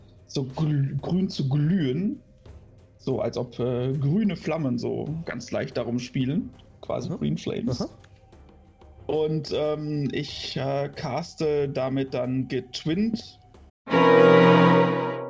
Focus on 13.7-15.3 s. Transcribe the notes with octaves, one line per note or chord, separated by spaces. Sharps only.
C3 F3 C#4 D#4 A#4 B4